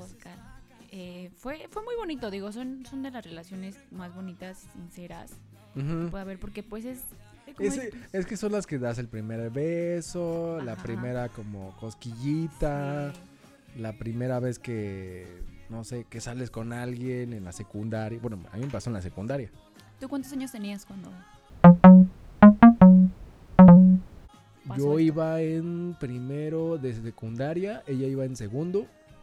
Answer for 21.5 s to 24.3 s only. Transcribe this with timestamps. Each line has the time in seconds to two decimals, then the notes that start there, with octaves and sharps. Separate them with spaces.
21.64 F3
21.84 F#3
22.43 G#3
22.63 A#3
22.82 F#3
23.59 F#3
23.68 F3
23.77 F#3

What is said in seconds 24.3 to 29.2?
Yo esto? iba en primero de secundaria, ella iba en segundo.